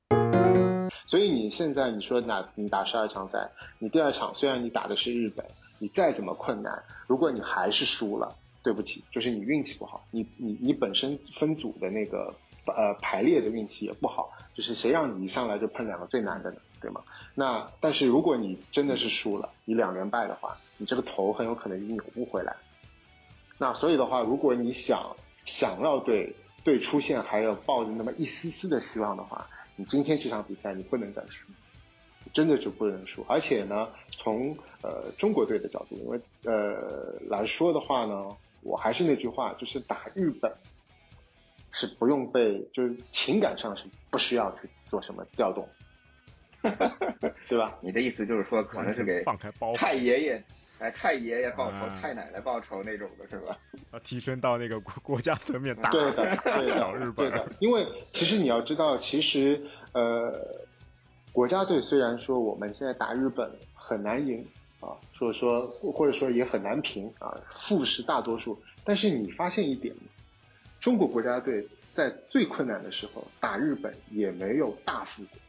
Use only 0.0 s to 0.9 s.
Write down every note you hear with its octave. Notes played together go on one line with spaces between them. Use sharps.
A#2 G#4
F#3 F4
F#4
F#3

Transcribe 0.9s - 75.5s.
所以你现在你说打你打十二强赛，你第二场虽然你打的是日本，你再怎么困难，如果你还是输了。对不起，就是你运气不好，你你你本身分组的那个呃排列的运气也不好，就是谁让你一上来就碰两个最难的呢，对吗？那但是如果你真的是输了，你两连败的话，你这个头很有可能扭不回来。那所以的话，如果你想想要对对出线还有抱着那么一丝丝的希望的话，你今天这场比赛你不能再输。真的是不认输，而且呢，从呃中国队的角度，因为呃来说的话呢，我还是那句话，就是打日本是不用被，就是情感上是不需要去做什么调动，对吧？你的意思就是说，可能是给 放开包袱太爷爷，哎，太爷爷报仇，啊太奶奶报仇那种的是吧？要 提升到那个国国家层面打对的，对的，小日本对的。因为其实你要知道，其实呃，国家队虽然说我们现在打日本很难赢啊，所以说或者说也很难平啊，负是大多数。但是你发现一点，中国国家队在最困难的时候打日本也没有大负过。